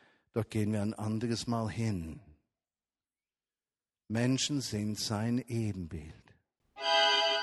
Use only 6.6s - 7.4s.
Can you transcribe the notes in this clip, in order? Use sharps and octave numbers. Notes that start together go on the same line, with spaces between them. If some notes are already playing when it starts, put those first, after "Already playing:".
G#4 E5 B5 F#6 G6